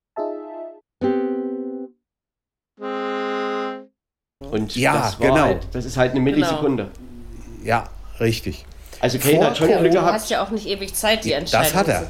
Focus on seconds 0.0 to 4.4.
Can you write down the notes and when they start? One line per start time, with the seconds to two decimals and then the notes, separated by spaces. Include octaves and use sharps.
0.16 D#4 F4 G#4 E5 A5
1.01 B3 C4 G4
2.80 G#3 C4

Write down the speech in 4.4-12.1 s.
Und Ja, das war genau. halt, das ist halt eine Millisekunde. Ja, richtig. Also Kane Vor- hat schon Ja, Glück du gehabt. hast ja auch nicht ewig Zeit, die Entscheidung das hat er.